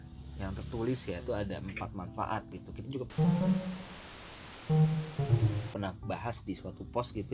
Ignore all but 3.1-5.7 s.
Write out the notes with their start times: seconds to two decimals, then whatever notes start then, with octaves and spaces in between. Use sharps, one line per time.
3.18 D#3
3.24 F3
3.41 F#3
4.69 D#3
5.19 C#3
5.30 A#2
5.42 G#2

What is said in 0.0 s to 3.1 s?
yang tertulis ya, itu ada empat manfaat gitu. Kita juga